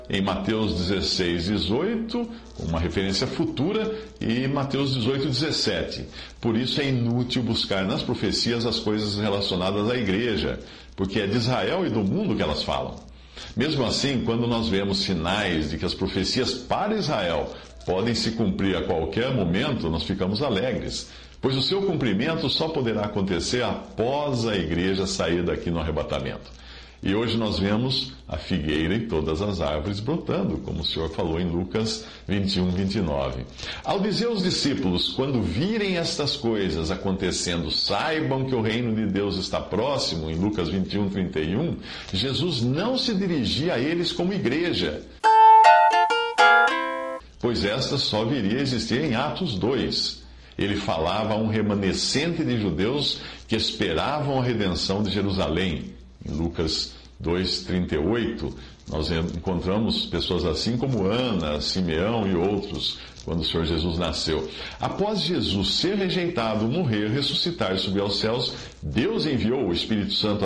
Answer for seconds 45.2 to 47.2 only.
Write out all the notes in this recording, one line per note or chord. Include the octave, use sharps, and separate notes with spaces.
A4 G6
D#5 F5 A5 F#6
F4 A4
A#4
A#3 B3 G#4 F5
C4 E4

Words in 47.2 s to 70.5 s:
pois esta só viria a existir em Atos 2. Ele falava a um remanescente de judeus que esperavam a redenção de Jerusalém, em Lucas 2,38. Nós encontramos pessoas assim como Ana, Simeão e outros, quando o Senhor Jesus nasceu. Após Jesus ser rejeitado, morrer, ressuscitar e subir aos céus, Deus enviou o Espírito Santo